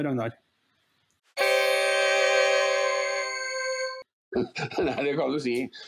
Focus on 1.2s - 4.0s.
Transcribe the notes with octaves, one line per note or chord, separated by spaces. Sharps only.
G4 C5 C#5 D#5 C#7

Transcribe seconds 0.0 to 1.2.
Ragnar?